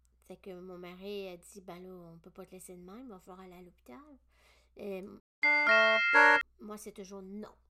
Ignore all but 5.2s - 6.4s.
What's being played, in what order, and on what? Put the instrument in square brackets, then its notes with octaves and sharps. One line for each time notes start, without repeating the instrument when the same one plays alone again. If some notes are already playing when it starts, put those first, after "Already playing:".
[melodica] D4 [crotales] C7
[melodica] A3 [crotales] F6 A#6 E7
[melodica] D4 A#4 C#5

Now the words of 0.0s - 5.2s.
Fait que mon mari a dit, ben là, on peut pas te laisser de même, il va falloir aller à l'hôpital. Et